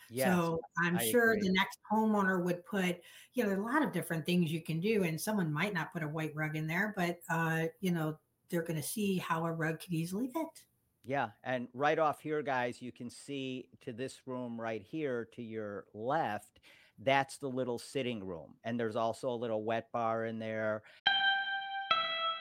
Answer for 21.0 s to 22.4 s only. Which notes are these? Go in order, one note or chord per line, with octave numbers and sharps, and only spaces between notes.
G5
E5